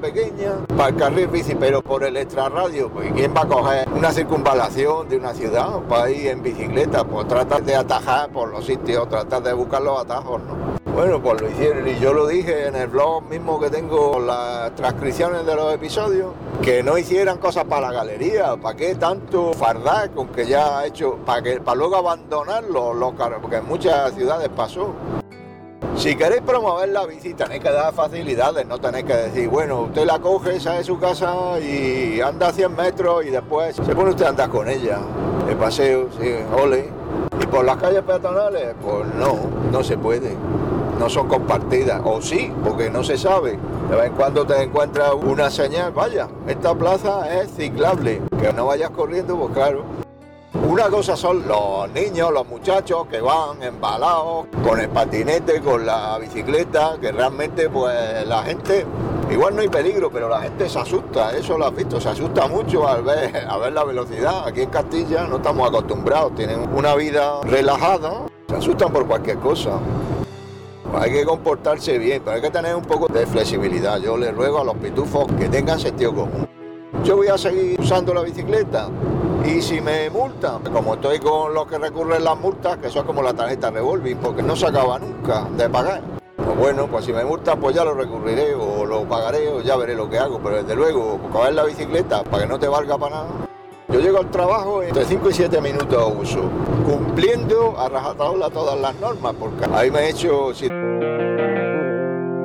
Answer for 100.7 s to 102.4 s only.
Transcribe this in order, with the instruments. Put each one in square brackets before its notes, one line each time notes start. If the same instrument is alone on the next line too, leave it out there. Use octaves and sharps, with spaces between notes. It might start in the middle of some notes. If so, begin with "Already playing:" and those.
Already playing: [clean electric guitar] F3
[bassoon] A#2
[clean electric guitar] D#3
F3
D#3 G3
D#3
F3
[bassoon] D#3
C3
A#2
C3